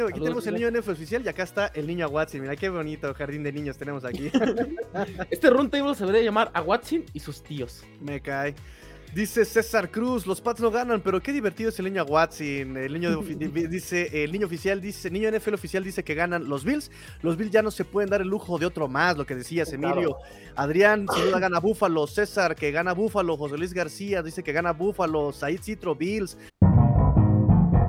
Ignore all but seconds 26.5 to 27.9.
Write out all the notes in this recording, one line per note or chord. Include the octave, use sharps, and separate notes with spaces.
F#2 D#3
A#2 C#3 F3 G#3
G1 C2
G#2 B2 D#3
G1 F3 A3
F1 G2 A#2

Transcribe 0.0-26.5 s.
Aquí Saludos, tenemos el niño. NFL oficial y acá está el niño Aguatsi. Mira qué bonito jardín de niños tenemos aquí. Este run table se debería llamar a Watson y sus tíos. Me cae. Dice César Cruz, los Pats no ganan, pero qué divertido es el niño Watson. El niño de dice, el niño oficial dice, niño NFL oficial dice que ganan los Bills. Los Bills ya no se pueden dar el lujo de otro más, lo que decías, Emilio. Adrián, sin duda gana Búfalo. César, que gana Búfalo. José Luis García dice que gana Búfalo. Said Citro, Bills.